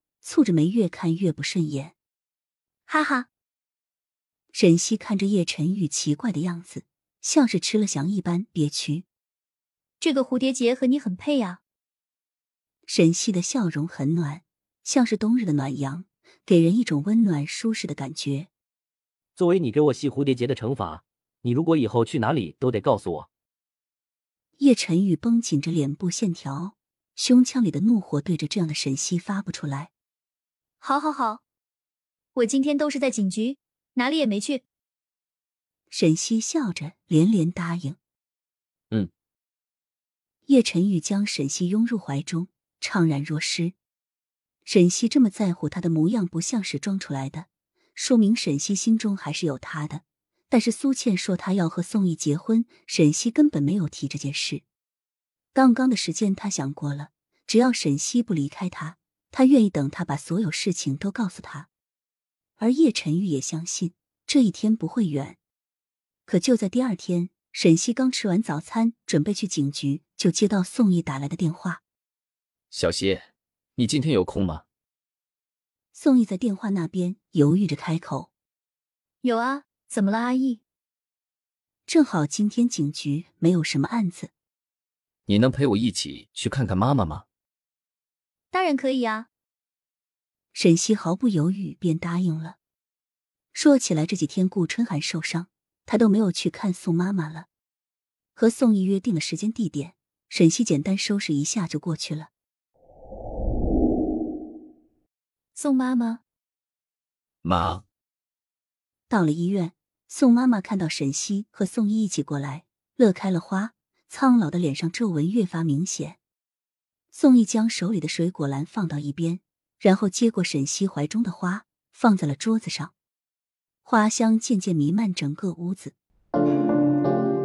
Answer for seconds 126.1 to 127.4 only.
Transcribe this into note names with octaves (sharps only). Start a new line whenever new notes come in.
C#3 F3 A3 C#4 D4 F4
D4
C#3 F3 A3 C#4 F4 G4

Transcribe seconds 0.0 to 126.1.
蹙着眉，越看越不顺眼。哈哈，沈西看着叶晨宇奇怪的样子。像是吃了翔一般憋屈，这个蝴蝶结和你很配呀。沈西的笑容很暖，像是冬日的暖阳，给人一种温暖舒适的感觉。作为你给我系蝴蝶结的惩罚，你如果以后去哪里都得告诉我。叶晨玉绷紧着脸部线条，胸腔里的怒火对着这样的沈西发不出来。好好好，我今天都是在警局，哪里也没去。沈西笑着连连答应：“嗯。”叶晨玉将沈西拥入怀中，怅然若失。沈西这么在乎他的模样，不像是装出来的，说明沈西心中还是有他的。但是苏倩说她要和宋毅结婚，沈西根本没有提这件事。刚刚的时间他想过了，只要沈西不离开他，他愿意等他把所有事情都告诉他。而叶晨玉也相信这一天不会远。可就在第二天，沈西刚吃完早餐，准备去警局，就接到宋毅打来的电话：“小西，你今天有空吗？”宋毅在电话那边犹豫着开口：“有啊，怎么了，阿义？正好今天警局没有什么案子，你能陪我一起去看看妈妈吗？”“当然可以啊。”沈西毫不犹豫便答应了。说起来，这几天顾春寒受伤。他都没有去看宋妈妈了，和宋毅约定了时间地点，沈西简单收拾一下就过去了。宋妈妈，妈。到了医院，宋妈妈看到沈西和宋毅一起过来，乐开了花，苍老的脸上皱纹越发明显。宋毅将手里的水果篮放到一边，然后接过沈西怀中的花，放在了桌子上。花香渐渐弥漫整个屋子，